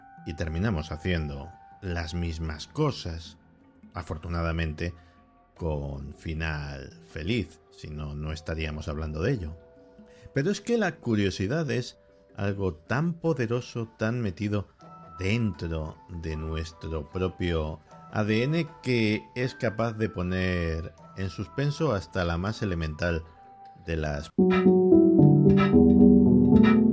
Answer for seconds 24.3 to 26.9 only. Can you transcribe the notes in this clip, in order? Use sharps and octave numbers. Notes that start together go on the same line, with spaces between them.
F#3
F#3
E4
D3
G3
E2
E2
B2
A3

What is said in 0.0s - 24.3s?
y terminamos haciendo las mismas cosas. Afortunadamente, con final feliz, si no, no estaríamos hablando de ello. Pero es que la curiosidad es algo tan poderoso, tan metido dentro de nuestro propio ADN que es capaz de poner en suspenso hasta la más elemental de las